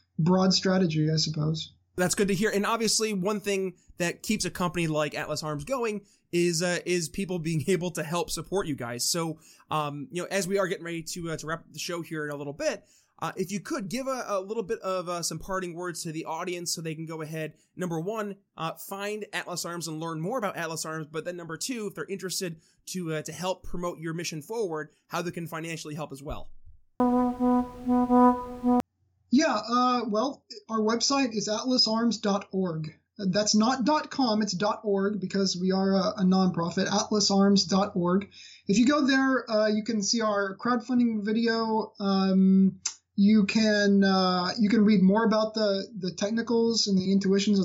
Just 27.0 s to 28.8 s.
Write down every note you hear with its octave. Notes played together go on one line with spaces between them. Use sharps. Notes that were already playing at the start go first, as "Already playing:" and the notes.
Already playing: B3
B3
B3
B3
B3